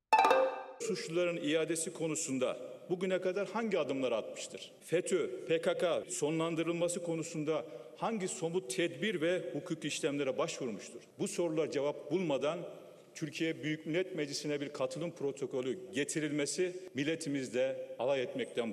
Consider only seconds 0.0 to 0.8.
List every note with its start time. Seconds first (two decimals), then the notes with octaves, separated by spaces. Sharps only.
0.13 A5
0.19 G5
0.25 G4
0.30 C5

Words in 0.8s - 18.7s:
suçluların iadesi konusunda bugüne kadar hangi adımlar atmıştır? FETÖ, PKK sonlandırılması konusunda hangi somut tedbir ve hukuk işlemlere başvurmuştur? Bu sorular cevap bulmadan Türkiye Büyük Millet Meclisi'ne bir katılım protokolü getirilmesi milletimizle alay etmekten